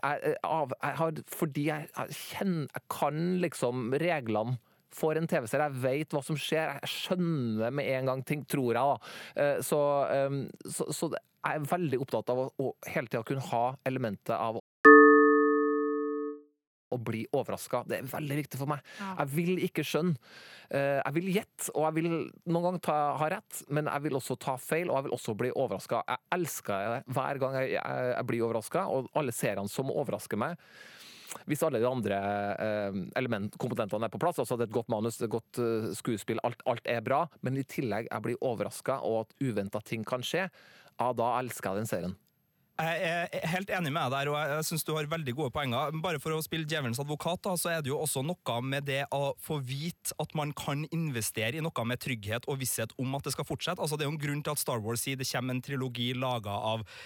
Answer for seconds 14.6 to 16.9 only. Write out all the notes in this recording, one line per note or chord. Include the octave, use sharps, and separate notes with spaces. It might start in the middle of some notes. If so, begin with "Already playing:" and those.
D4 A4 C#6 D#6 A6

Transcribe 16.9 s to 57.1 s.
å bli overraska. Det er veldig viktig for meg. Ja. Jeg vil ikke skjønne. Eh, jeg vil gjette, og jeg vil noen ganger ta, ha rett, men jeg vil også ta feil, og jeg vil også bli overraska. Jeg elsker det hver gang jeg, jeg, jeg blir overraska, og alle seriene som overrasker meg hvis alle de andre eh, element, komponentene er på plass, altså det er et godt manus, et godt eh, skuespill, alt, alt, er bra, men i tillegg jeg blir overraska og at uventa ting kan skje, ja, da elsker jeg den serien. Jeg er helt enig med deg der, og jeg syns du har veldig gode poenger. Bare for å spille djevelens advokat, da, så er det jo også noe med det å få vite at man kan investere i noe med trygghet og visshet om at det skal fortsette. Altså, det er jo en grunn til at Star Wars sier det kommer en trilogi laga av